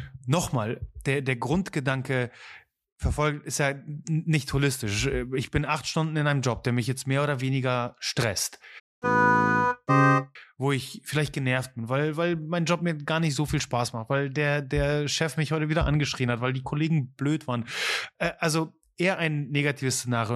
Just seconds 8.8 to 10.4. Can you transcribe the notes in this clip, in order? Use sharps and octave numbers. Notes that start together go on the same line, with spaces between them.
A1 B3 B4
C#3 G4 C5 D#5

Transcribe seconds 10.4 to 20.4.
wo ich vielleicht genervt bin, weil, weil mein Job mir gar nicht so viel Spaß macht, weil der, der Chef mich heute wieder angeschrien hat, weil die Kollegen blöd waren. Äh, also eher ein negatives Szenario.